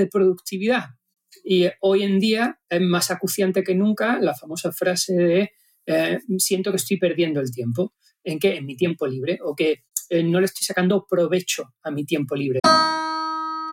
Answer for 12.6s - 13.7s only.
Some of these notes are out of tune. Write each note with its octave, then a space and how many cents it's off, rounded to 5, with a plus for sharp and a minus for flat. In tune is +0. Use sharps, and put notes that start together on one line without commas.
D#4 +35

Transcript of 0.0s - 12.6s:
de productividad. Y hoy en día es más acuciante que nunca la famosa frase de eh, siento que estoy perdiendo el tiempo. ¿En qué? En mi tiempo libre. O que eh, no le estoy sacando provecho a mi tiempo libre.